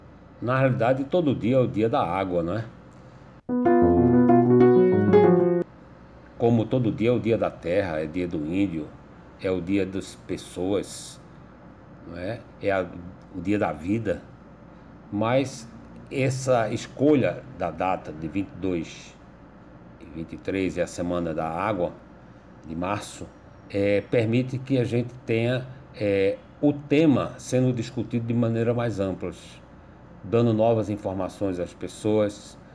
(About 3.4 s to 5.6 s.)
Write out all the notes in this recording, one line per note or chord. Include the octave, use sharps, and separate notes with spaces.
B3
B3 F4
F2
B2
B3
B2 F4
B2
F#4
B3 F#4
F#3
G#2
F#3
G#4
F3 F#4
F3